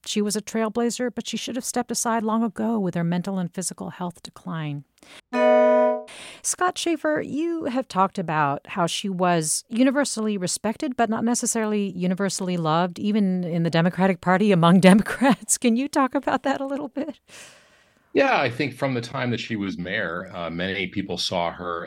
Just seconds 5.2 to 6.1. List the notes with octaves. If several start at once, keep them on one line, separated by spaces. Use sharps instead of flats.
B3 A4 D#5 F#5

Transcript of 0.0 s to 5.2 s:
She was a trailblazer, but she should have stepped aside long ago with her mental and physical health decline.